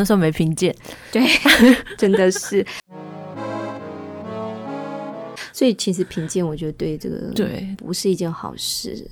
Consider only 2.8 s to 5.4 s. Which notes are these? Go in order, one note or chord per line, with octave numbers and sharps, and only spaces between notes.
G#2 D#3 F#3
A2 G#3 C#4 E4 C5
F#2 D#3 G#3
A2 F#3 A3
D#3 G#3 C#4
C3 E3 A3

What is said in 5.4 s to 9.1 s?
所以其实评鉴，我觉得对这个对不是一件好事。